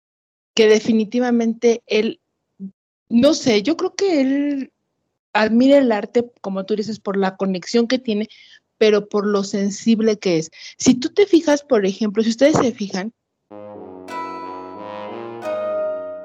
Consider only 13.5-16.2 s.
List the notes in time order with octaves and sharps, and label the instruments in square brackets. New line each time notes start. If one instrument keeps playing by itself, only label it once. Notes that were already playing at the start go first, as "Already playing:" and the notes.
Already playing: [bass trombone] G#2
F#2
[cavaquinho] E4 B4 E5
[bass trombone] F#2
G#2
A#2
[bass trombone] G#2 [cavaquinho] D#4 A#4 D#5 F#5
[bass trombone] F#2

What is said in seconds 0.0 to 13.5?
que definitivamente él, no sé, yo creo que él admira el arte, como tú dices, por la conexión que tiene, pero por lo sensible que es. Si tú te fijas, por ejemplo, si ustedes se fijan,